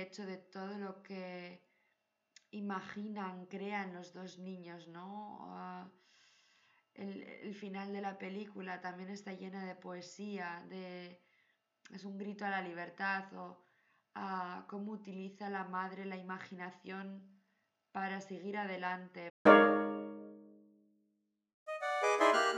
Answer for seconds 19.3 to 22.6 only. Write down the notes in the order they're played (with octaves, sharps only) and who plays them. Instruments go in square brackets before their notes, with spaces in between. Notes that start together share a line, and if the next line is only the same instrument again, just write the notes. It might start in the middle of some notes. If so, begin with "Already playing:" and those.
[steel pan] G#3 D#4 A#4 C#5 D5 F5
[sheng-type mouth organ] D#5
D5 F#5
G#4 B4 D#5 D6
D#4 E4 G#4 D5 E5 C6
A#3 G4 F6 F#6